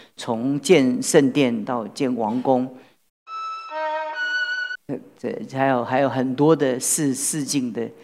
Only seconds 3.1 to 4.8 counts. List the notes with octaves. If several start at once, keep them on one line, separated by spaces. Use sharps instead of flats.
E6
D#4
F#6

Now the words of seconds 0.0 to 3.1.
从建圣殿到建王宫，